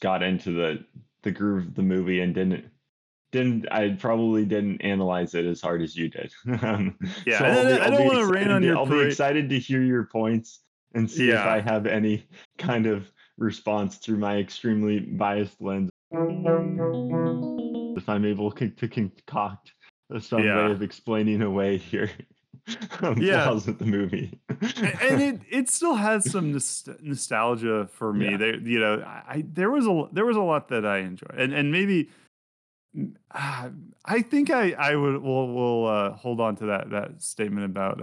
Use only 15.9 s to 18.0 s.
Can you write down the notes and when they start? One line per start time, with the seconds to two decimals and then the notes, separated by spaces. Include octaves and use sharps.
16.13 D#3 E3
16.29 F#3
16.45 E3 F#3
16.62 D#3
16.78 C3 E3
16.94 B3
17.10 D#3 E3
17.26 B3
17.42 D#4
17.58 A#3
17.74 A#3